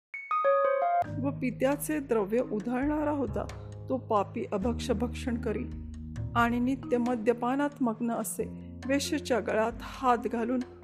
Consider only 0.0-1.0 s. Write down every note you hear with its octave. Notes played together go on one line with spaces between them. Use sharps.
C#7
D#6
C#5
C5
F5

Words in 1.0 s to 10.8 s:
व पित्याचे द्रव्य उधळणारा होता. तो पापी अभक्ष भक्षण करी आणि नित्य मद्यपानात मग्न असे. वेशच्या गळात हात घालून